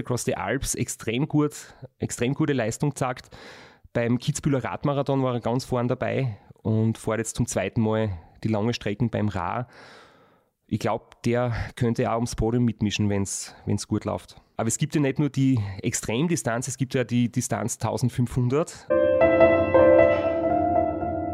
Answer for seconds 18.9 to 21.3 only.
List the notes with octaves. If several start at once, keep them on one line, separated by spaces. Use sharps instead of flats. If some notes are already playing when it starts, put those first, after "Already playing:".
Already playing: C5 D5
E5
E5
C5
D5
E5
E5
E5
F5
E5
F5